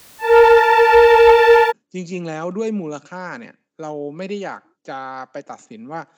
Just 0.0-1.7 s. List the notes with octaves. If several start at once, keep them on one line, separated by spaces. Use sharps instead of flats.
A#4 A5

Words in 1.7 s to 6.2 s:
จริง ๆ แล้วด้วยมูลค่าเนี่ย เราไม่ได้อยากจะไปตัดสินว่า